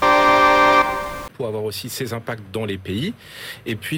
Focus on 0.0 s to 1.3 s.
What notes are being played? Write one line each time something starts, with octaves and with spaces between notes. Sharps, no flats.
D4 G4 C5 D5 A#5